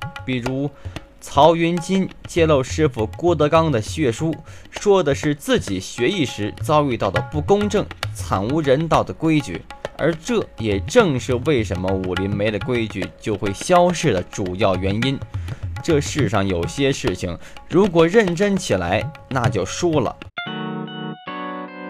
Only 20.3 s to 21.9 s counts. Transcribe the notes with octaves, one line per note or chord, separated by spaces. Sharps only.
F5
D#3 F#3 A3 F#5
F#5
F#3 B3 D4 C#5
C5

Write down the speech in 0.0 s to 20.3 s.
比如。曹云金揭露师傅郭德纲的血书，说的是自己学艺时遭遇到的不公正、惨无人道的规矩，而这也正是为什么武林没了规矩就会消逝的主要原因。这世上有些事情，如果认真起来，那就输了。